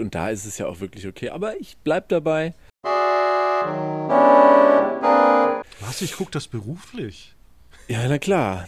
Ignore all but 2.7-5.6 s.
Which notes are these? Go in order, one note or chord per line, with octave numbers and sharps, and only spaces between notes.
F#4 G#4 D5 E5 C6
D#3 F#3
G#3 B3 C#4 D4 E4 G4
A#3 C4 D4 G#4 A#4 B4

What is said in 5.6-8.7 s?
Was? Ich gucke das beruflich. Ja, na klar.